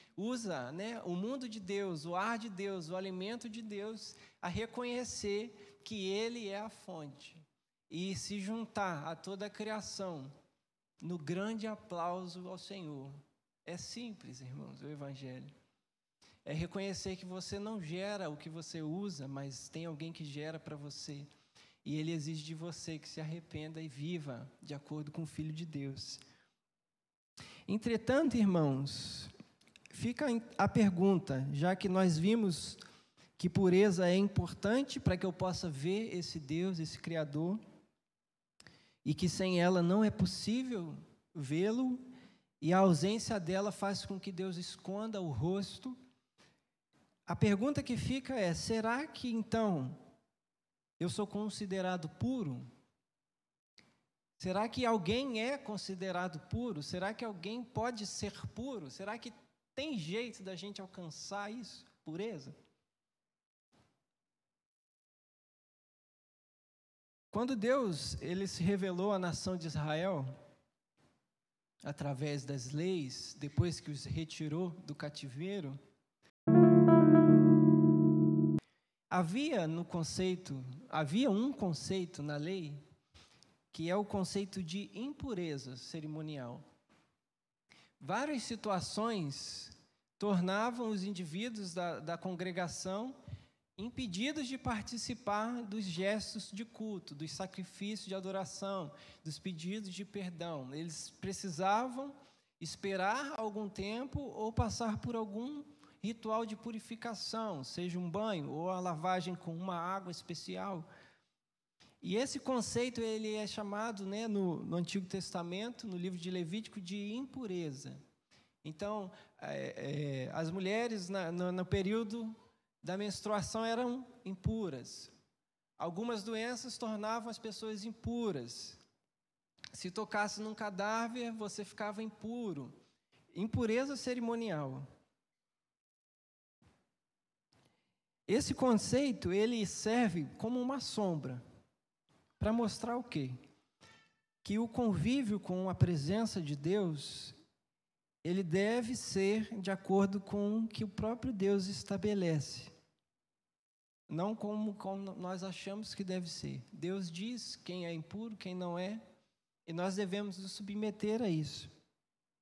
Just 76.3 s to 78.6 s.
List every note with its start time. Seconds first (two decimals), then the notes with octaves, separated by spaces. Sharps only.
76.47 D3 F#3 A3 E4
76.55 F4
76.63 E4
76.88 E4
77.01 D#4
77.15 E4
77.28 D3 F#3 A3